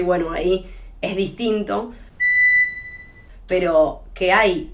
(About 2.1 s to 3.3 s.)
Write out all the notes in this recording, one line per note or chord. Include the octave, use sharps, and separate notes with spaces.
B6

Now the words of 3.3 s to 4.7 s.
pero que hay